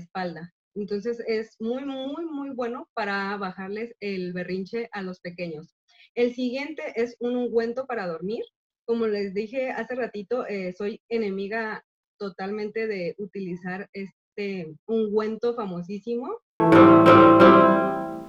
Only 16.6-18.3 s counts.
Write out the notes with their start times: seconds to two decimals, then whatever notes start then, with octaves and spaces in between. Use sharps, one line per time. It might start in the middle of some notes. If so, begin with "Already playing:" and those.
Already playing: E3 A3 E4
16.72 A2 G3 C4
17.06 A2 G3 C4
17.40 G3 C4 E4